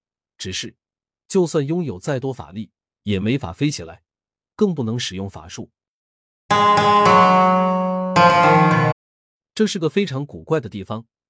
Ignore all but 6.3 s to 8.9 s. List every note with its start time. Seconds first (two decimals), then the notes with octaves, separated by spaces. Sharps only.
6.51 G#3
6.77 G#3
7.05 F#3
8.16 F3
8.30 F3
8.43 D#3
8.71 B2